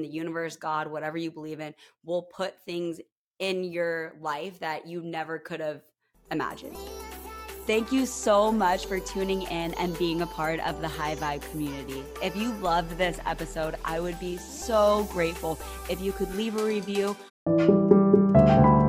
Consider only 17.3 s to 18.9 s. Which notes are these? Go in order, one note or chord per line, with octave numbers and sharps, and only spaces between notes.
E3 D5
G3
G3
G3
D2 E5
G5
D2
B5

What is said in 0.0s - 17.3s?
The universe, God, whatever you believe in, will put things in your life that you never could have imagined. Thank you so much for tuning in and being a part of the High Vibe community. If you loved this episode, I would be so grateful if you could leave a review